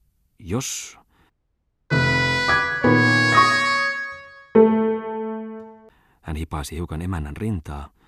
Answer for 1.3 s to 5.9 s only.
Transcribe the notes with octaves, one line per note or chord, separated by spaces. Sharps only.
F1 B4
D6 G#6
A#2 D#3 B3 C#5
C#6 D#6 A#6
A3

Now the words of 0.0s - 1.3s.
jos,